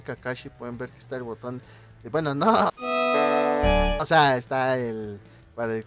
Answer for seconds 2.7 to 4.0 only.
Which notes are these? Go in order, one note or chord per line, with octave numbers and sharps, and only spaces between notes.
B3 E5 D#6
D3
D1 F#3 D5 G#5